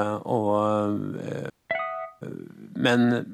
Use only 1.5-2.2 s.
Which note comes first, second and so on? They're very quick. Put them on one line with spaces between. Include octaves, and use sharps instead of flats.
E5 F#5 D#6